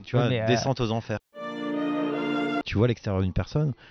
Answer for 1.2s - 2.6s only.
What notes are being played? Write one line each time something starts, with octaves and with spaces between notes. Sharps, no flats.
D3 F3 A#3 D4 D5
D#5
F5